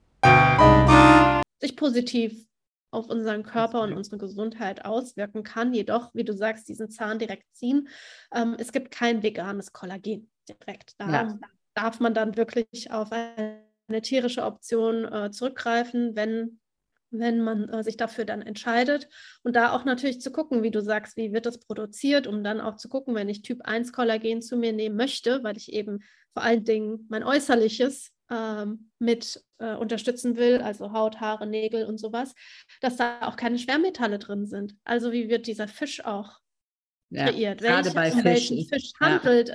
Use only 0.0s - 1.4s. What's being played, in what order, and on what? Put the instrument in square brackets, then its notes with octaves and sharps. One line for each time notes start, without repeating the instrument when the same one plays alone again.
[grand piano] D2 B2 G5
[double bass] C2 [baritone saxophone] G#2 [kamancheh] D4 [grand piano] D#5 B5
[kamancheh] D4 F4 [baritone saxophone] D#4 [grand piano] D6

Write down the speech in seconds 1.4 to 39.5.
sich positiv auf unseren Körper und unsere Gesundheit auswirken kann. Jedoch, wie du sagst, diesen Zahn direkt ziehen. Ähm, es gibt kein veganes Kollagen direkt. Da ja. darf man dann wirklich auf eine tierische Option äh, zurückgreifen, wenn wenn man äh, sich dafür dann entscheidet. Und da auch natürlich zu gucken, wie du sagst, wie wird das produziert, um dann auch zu gucken, wenn ich Typ 1 Kollagen zu mir nehmen möchte, weil ich eben vor allen Dingen mein Äußerliches ähm, mit äh, unterstützen will, also Haut, Haare, Nägel und sowas, dass da auch keine Schwermetalle drin sind. Also wie wird dieser Fisch auch ja, kreiert? Welche, bei um welchen Fisch handelt ja.